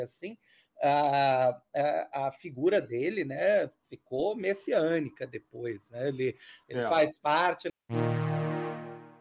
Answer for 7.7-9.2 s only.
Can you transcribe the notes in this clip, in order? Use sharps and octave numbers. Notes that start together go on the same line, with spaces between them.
A#2 D#3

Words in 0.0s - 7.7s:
assim. A, a, a figura dele, né, ficou messiânica depois, né? Ele, ele é. faz parte,